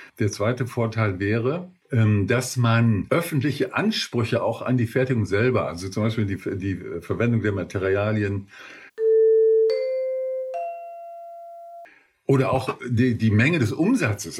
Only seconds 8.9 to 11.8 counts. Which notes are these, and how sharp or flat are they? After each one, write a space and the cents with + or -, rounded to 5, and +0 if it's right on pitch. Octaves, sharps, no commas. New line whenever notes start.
A4 +15
C5 -5
F5 -40